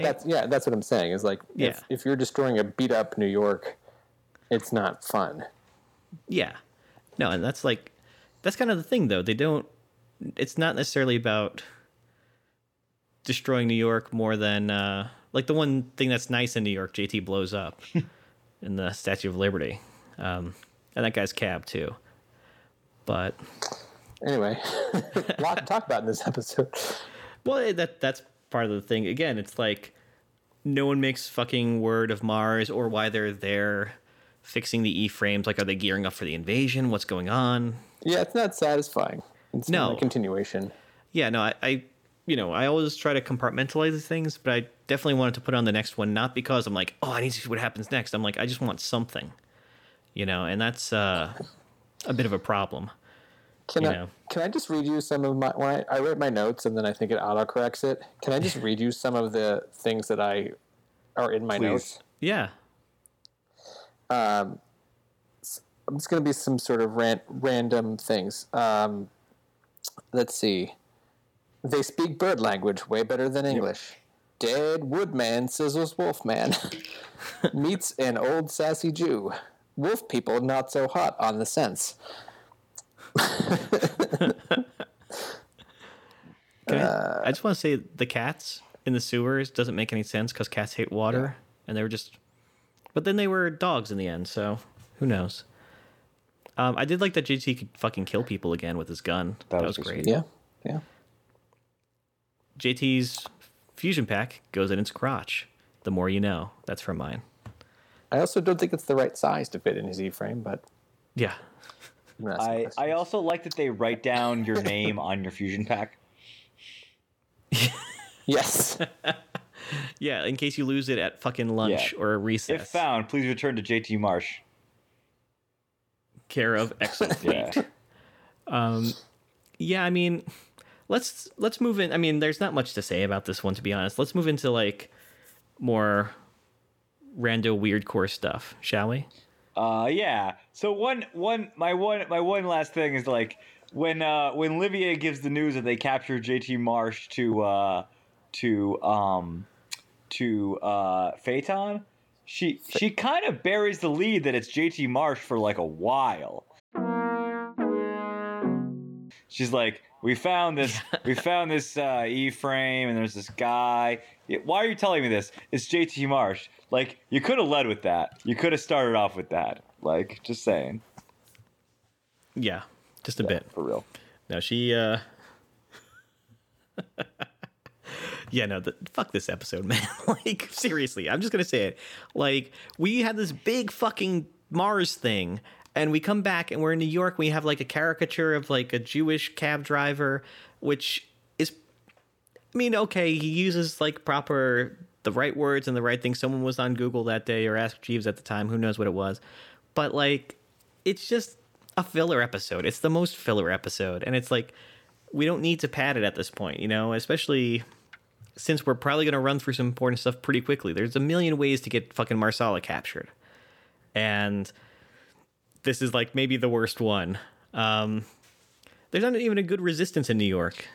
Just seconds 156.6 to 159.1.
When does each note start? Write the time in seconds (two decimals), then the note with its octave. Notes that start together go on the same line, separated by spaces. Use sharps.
156.75 F#3 A#3 B3 E4
157.58 G#3 A#3 D#4 G#4 B4
158.42 C#3 F#3 B3 F#4